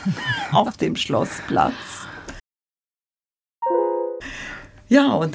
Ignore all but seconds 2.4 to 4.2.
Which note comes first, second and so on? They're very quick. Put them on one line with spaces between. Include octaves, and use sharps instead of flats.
A#5 C5 F4 B4 G#4